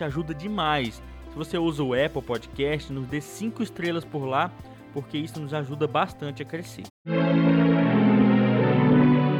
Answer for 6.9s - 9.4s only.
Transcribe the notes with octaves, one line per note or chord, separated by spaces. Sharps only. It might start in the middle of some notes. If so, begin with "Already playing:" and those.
E3 A3 C#4 C5
A#4
B2 G#3 C4 A4
A#4
D3 F#3 B3 A4
B4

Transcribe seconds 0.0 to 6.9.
ajuda demais. Se você usa o Apple Podcast, nos dê 5 estrelas por lá, porque isso nos ajuda bastante a crescer.